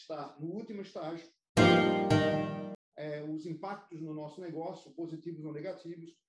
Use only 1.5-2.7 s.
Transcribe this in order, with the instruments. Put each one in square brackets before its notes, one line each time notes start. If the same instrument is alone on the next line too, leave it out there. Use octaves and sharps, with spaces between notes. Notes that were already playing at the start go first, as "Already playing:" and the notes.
[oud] F3 [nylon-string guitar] G3 A#3 D#4 G4
[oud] D#3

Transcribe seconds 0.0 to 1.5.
estar no último estágio,